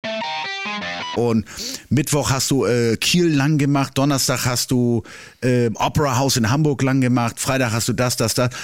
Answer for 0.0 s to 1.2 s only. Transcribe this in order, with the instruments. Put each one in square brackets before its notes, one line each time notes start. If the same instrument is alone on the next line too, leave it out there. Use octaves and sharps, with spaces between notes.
[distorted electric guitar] A3
G5 A#5
G4
G#3
F2
E2 B5